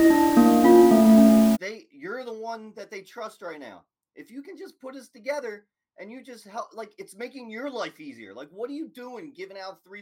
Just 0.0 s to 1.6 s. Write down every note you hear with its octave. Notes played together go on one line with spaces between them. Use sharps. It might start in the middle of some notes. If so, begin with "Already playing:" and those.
Already playing: E4 D#5
D4
A#3
C#4 F4
A3
C#4